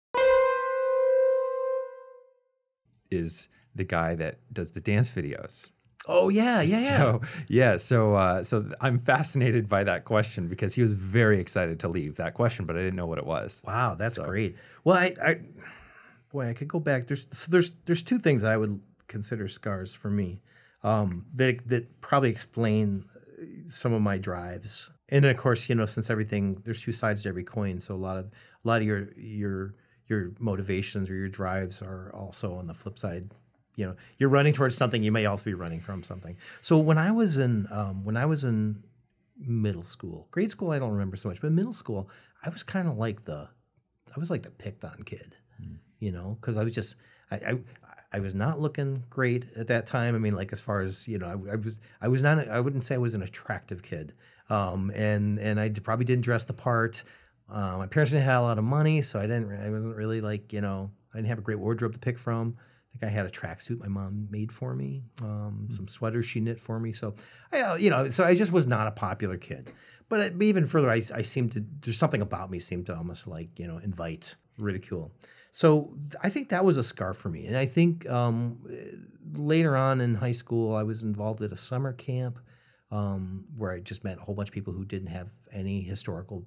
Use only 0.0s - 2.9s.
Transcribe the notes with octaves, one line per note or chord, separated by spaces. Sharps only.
B4 C5